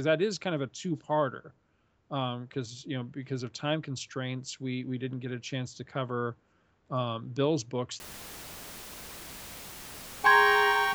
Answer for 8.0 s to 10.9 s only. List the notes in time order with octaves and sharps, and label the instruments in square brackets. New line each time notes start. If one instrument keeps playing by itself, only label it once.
[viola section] G#4 A#5 [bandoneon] G5 C#6 [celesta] G#5 C6 G#6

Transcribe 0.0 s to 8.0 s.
that is kind of a two-parter. Because you know, because of time constraints, we we didn't get a chance to cover um, Bill's books.